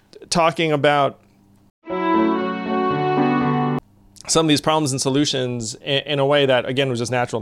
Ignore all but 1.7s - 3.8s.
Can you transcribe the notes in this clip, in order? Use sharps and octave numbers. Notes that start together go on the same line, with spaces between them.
F#3 E4
A3 C#4
F#3 F#4
A3 C#4
D3
G3 B3 D4 G4
D3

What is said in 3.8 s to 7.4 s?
some of these problems and solutions in, in, a way that again was just natural